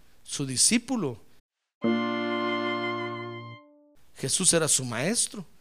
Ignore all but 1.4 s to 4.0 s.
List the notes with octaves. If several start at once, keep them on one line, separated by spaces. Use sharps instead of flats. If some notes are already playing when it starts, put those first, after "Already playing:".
A#2 D4 F4 C6